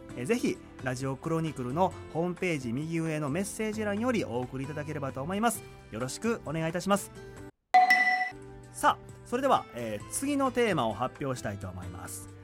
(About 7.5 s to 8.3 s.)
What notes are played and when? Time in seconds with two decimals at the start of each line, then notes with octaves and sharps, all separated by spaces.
7.74 F#5
7.90 B6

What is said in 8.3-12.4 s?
さあそれでは、えー次のテーマを発表したいと思います。